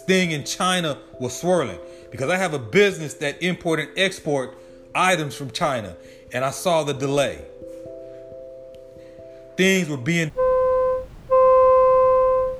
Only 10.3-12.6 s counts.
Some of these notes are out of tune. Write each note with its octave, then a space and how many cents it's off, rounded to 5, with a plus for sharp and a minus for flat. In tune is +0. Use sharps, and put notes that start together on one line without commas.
C5 -35
C5 -20